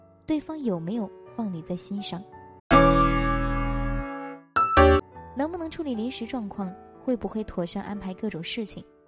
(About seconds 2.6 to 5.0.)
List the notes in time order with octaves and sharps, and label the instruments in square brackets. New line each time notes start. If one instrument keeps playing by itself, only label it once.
[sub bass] E1 [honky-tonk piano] E3 C#4 D6
[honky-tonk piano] E6
[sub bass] D#2 [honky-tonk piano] D4 G4 C#5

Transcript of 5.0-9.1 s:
能不能处理临时状况，会不会妥善安排各种事情，